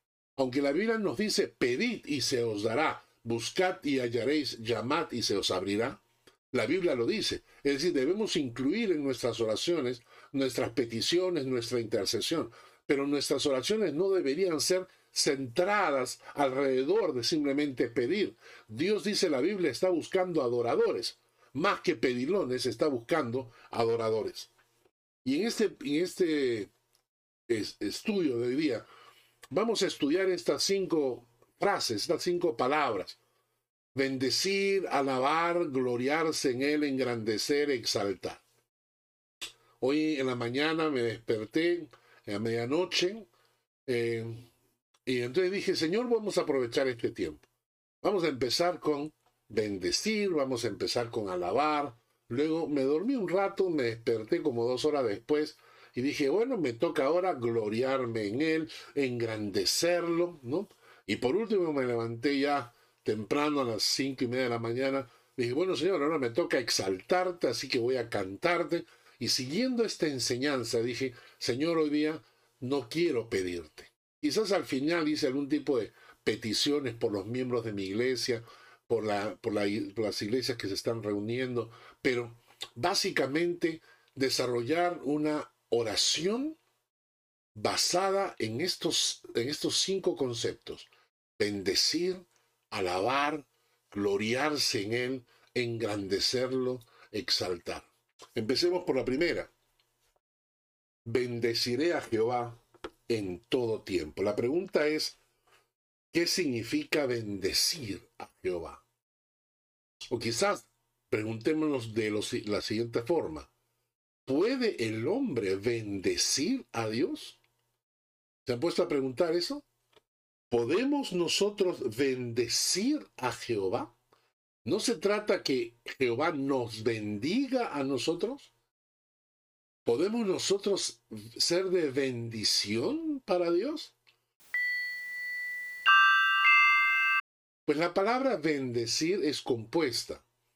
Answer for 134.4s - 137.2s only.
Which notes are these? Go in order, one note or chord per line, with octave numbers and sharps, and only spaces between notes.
B6
D6 E6 G6 F7
C7 E7